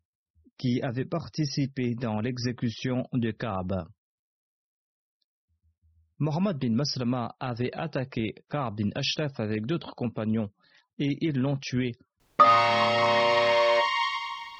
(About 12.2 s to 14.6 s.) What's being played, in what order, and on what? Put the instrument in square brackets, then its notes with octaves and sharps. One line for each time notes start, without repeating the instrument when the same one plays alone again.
[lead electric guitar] D5 F5 [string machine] A#5 C6 C#6 [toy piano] D#6